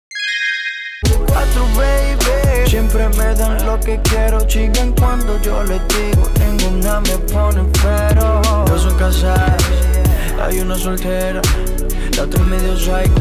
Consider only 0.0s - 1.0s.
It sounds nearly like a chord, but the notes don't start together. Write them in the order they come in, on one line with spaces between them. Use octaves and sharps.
C7 G#6 D#7 G6 A#6